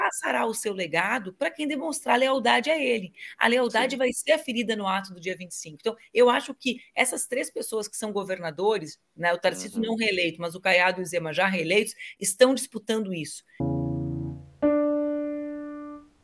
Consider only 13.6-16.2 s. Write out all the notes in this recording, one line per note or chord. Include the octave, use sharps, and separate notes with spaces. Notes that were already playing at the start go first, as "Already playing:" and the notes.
Already playing: E2 C#3 E3
D4